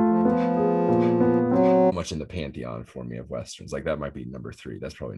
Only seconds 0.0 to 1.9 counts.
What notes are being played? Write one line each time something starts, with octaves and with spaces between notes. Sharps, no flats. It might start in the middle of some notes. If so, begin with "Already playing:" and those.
Already playing: A3 F4
F3
F3 B3
G#4
A#2
B3
F#3 C4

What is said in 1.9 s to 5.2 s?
much in the pantheon for me of westerns. Like that might be number three. That's probably